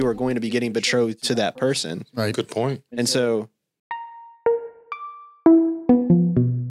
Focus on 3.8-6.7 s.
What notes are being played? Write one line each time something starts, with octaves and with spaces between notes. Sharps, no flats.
A#5
A#4
D6
E4
B3
F3
B2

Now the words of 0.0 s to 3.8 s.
were going to be getting betrothed to that person. Right. Good point. And so,